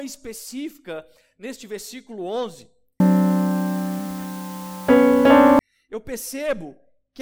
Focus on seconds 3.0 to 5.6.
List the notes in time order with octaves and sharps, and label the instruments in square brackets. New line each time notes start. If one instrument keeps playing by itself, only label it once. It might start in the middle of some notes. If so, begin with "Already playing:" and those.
Already playing: [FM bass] F#3 [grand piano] C4 D4
[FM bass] G3
F#3
[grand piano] B3 C#4
C#4
C4 D4